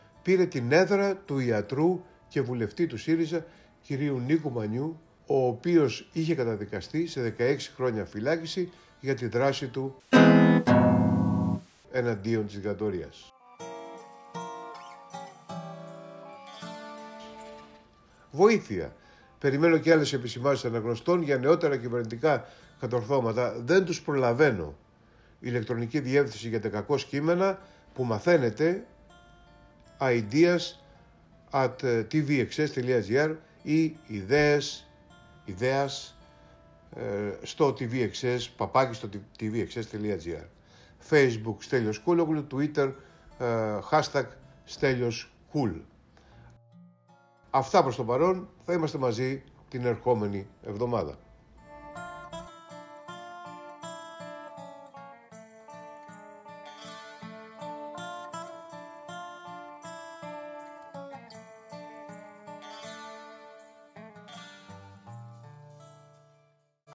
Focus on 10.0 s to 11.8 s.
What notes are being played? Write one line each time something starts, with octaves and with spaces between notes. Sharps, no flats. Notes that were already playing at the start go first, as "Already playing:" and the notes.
E3 G#3 B3 C4
F2 G#2 B2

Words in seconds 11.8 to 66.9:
εναντίον της δικτατορίας. Βοήθεια. Περιμένω και άλλες επισημάνσεις αναγνωστών για νεότερα κυβερνητικά κατορθώματα. Δεν τους προλαβαίνω. Ηλεκτρονική διεύθυνση για τα κακό κείμενα που μαθαίνετε ideas at tvxs.gr ή ιδέες, ιδέας ε, στο tvxs, παπάκι στο tvxs.gr facebook Στέλιος Κούλογλου, twitter ε, hashtag Στέλιος Κούλ. Αυτά προς το παρόν, θα είμαστε μαζί την ερχόμενη εβδομάδα.